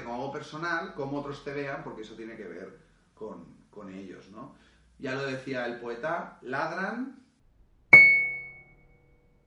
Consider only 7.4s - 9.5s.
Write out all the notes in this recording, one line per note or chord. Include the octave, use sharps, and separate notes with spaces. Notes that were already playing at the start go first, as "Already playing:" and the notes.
C#7